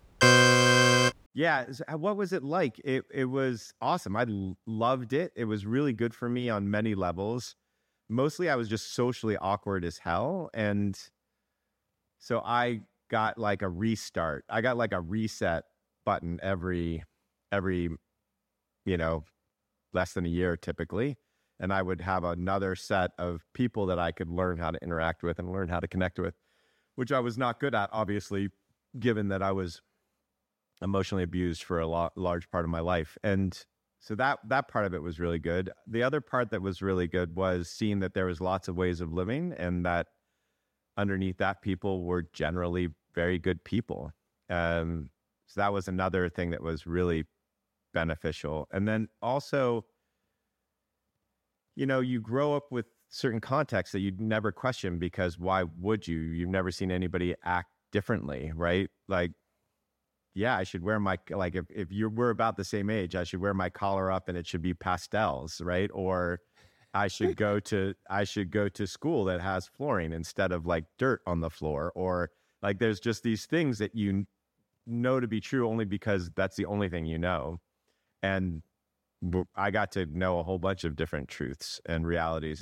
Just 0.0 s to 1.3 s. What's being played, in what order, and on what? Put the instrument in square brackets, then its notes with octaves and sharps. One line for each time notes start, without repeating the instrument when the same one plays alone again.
[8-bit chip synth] B2 C5 G6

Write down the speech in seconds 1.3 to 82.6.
Yeah, what was it like? It it was awesome. I loved it. It was really good for me on many levels. Mostly, I was just socially awkward as hell, and so I got like a restart. I got like a reset button every every you know less than a year typically, and I would have another set of people that I could learn how to interact with and learn how to connect with, which I was not good at, obviously, given that I was emotionally abused for a lot, large part of my life. And so that that part of it was really good. The other part that was really good was seeing that there was lots of ways of living, and that underneath that, people were generally very good people. Um, so that was another thing that was really beneficial. And then also, you know, you grow up with certain contexts that you'd never question because why would you? You've never seen anybody act differently, right? Like yeah, I should wear my like if if you we're about the same age, I should wear my collar up and it should be pastels, right? Or I should go to I should go to school that has flooring instead of like dirt on the floor or like there's just these things that you know to be true only because that's the only thing you know. And I got to know a whole bunch of different truths and realities.